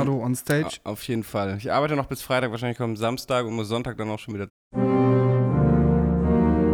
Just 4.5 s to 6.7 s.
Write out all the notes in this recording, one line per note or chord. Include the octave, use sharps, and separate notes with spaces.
B2 G3 C4
D2 D3 F3 A#3
D#2 D#3 F#3 A#3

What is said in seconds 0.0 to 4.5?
Tornado on Stage. auf jeden Fall. Ich arbeite noch bis Freitag, wahrscheinlich kommt Samstag und muss Sonntag dann auch schon wieder